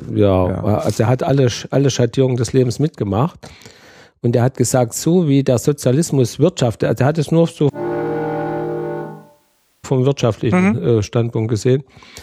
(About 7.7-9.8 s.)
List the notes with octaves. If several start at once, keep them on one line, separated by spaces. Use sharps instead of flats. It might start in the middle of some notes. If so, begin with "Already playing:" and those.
A#2 D#3 G#3 D4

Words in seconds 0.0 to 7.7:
Ja, ja, also er hat alle, alle Schattierungen des Lebens mitgemacht. Und er hat gesagt, so wie der Sozialismus wirtschaftet, also er hat es nur so